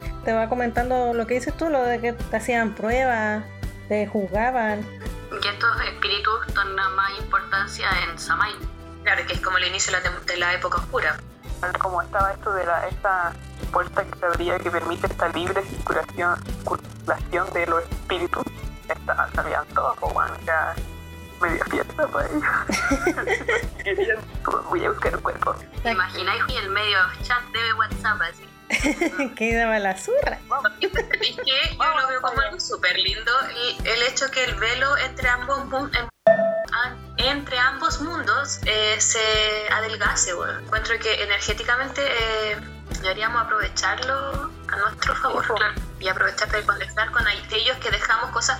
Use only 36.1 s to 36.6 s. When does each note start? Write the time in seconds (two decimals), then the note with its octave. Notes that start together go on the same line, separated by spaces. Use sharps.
36.27 E5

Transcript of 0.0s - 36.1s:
te va comentando lo que dices tú, lo de que te hacían pruebas, te juzgaban. Y estos espíritus toman más importancia en Samhain. Claro, que es como el inicio de la, tem- de la época oscura. Como estaba esto de la, esta puerta que se abría que permite esta libre circulación, circulación de los espíritus, está, sabían todos, pues bueno, ya media fiesta para ellos. Voy a buscar cuerpos. ¿Te imagináis y el medio chat de WhatsApp así? que daba la zurra. Es que yo lo veo como algo súper lindo el, el hecho que el velo entre ambos,